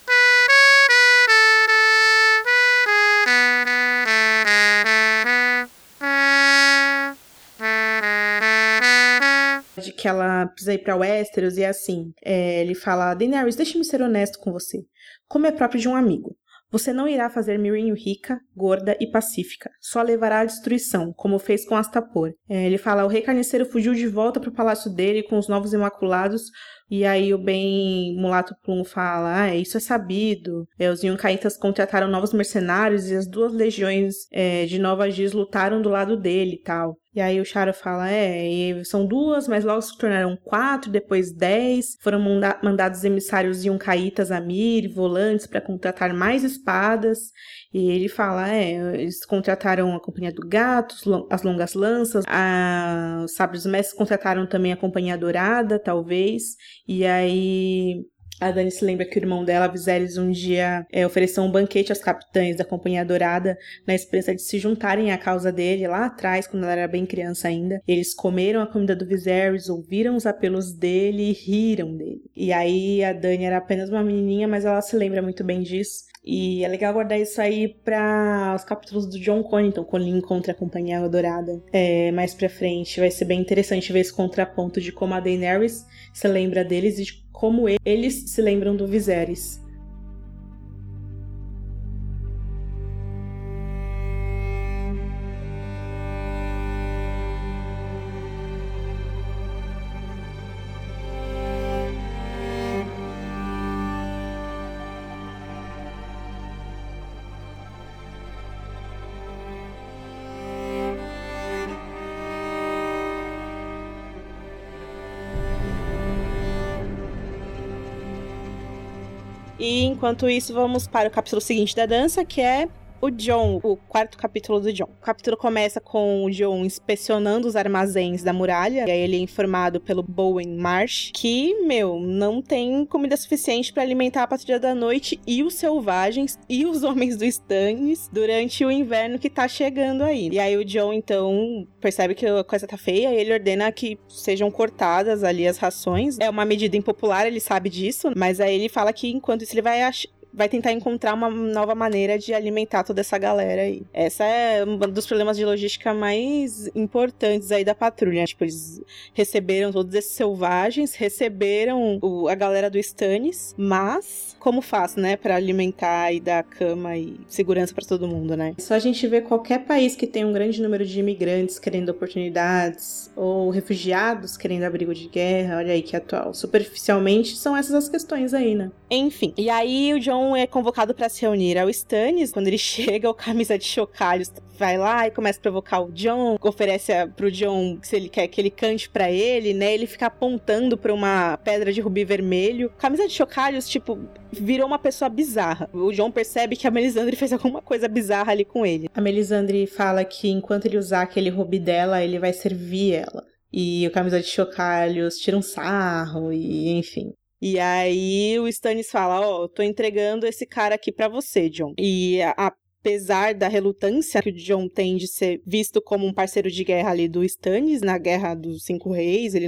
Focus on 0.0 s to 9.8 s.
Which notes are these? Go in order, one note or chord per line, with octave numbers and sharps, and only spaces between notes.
B4
C#5
B4
A4
A4
B4
G#4
B3
B3
A3
G#3
A3
B3
C#4
A3
G#3
A3
B3
C#4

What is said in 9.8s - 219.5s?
de que ela precisa ir pra Westeros, e é assim: é, ele fala, Daenerys, deixa-me ser honesto com você. Como é próprio de um amigo. Você não irá fazer Mirinho rica, gorda e pacífica. Só levará à destruição, como fez com Astapor. É, ele fala: o rei carniceiro fugiu de volta para o palácio dele com os novos imaculados e aí o bem Mulato Plum fala, ah, isso é sabido. É, os Yunkaitas contrataram novos mercenários e as duas legiões é, de Nova Giz lutaram do lado dele e tal. E aí o Charo fala, é, são duas, mas logo se tornaram quatro, depois dez. Foram manda mandados emissários Yunkaitas a Mir, volantes para contratar mais espadas. E ele fala, é, eles contrataram a Companhia do Gato, as Longas Lanças, a, Sabres Mestres contrataram também a Companhia Dourada, talvez. E aí a Dani se lembra que o irmão dela, Viserys, um dia é, ofereceu um banquete aos capitães da Companhia Dourada na esperança de se juntarem à causa dele lá atrás, quando ela era bem criança ainda. Eles comeram a comida do Viserys, ouviram os apelos dele e riram dele. E aí a Dani era apenas uma menininha, mas ela se lembra muito bem disso. E é legal guardar isso aí para os capítulos do John Connington, quando ele encontra a Companhia Dourada é, mais pra frente. Vai ser bem interessante ver esse contraponto de como a Daenerys se lembra deles e de como eles se lembram do Viserys. Enquanto isso, vamos para o capítulo seguinte da dança, que é o John, o quarto capítulo do John. O capítulo começa com o John inspecionando os armazéns da muralha, e aí ele é informado pelo Bowen Marsh que, meu, não tem comida suficiente para alimentar a patrulha da noite e os selvagens e os homens do Stannis durante o inverno que tá chegando aí. E aí o John, então, percebe que a coisa tá feia e ele ordena que sejam cortadas ali as rações. É uma medida impopular, ele sabe disso, mas aí ele fala que enquanto isso ele vai vai tentar encontrar uma nova maneira de alimentar toda essa galera aí. Essa é um dos problemas de logística mais importantes aí da patrulha. Tipo, eles receberam todos esses selvagens, receberam o, a galera do Stannis, mas como faz, né, para alimentar e dar cama e segurança para todo mundo, né? Só a gente vê qualquer país que tem um grande número de imigrantes querendo oportunidades ou refugiados querendo abrigo de guerra, olha aí que atual. Superficialmente são essas as questões aí, né? Enfim, e aí o John é convocado para se reunir ao Stannis. Quando ele chega, o camisa de chocalhos vai lá e começa a provocar o John, oferece pro John se ele quer que ele cante para ele, né? Ele fica apontando para uma pedra de rubi vermelho. Camisa de chocalhos, tipo, virou uma pessoa bizarra. O John percebe que a Melisandre fez alguma coisa bizarra ali com ele. A Melisandre fala que enquanto ele usar aquele rubi dela, ele vai servir ela. E o camisa de chocalhos tira um sarro e enfim. E aí o Stannis fala, ó, oh, tô entregando esse cara aqui para você, John. E a, apesar da relutância que o John tem de ser visto como um parceiro de guerra ali do Stannis, na Guerra dos Cinco Reis, ele